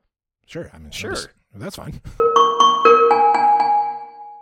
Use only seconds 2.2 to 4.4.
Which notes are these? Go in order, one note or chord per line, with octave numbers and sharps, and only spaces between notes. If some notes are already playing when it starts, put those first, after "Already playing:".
Already playing: A#4
C#6
C#6
A#4
G#5
G#5
G#5